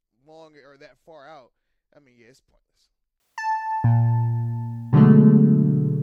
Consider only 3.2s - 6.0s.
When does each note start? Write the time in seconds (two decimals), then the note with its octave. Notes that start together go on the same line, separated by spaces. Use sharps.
3.38 A5
3.84 A#2
4.93 B2 D3 F#3 G#3 A3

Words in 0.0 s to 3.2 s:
long or that far out, I mean, yeah, it's pointless.